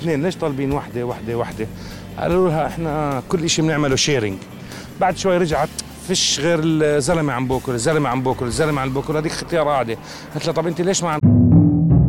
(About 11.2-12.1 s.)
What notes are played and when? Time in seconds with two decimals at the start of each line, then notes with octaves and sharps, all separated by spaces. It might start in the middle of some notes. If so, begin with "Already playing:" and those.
11.23 F1 G#2 F3 B3
11.51 E1 E3 D4
11.90 B1 E2 C#3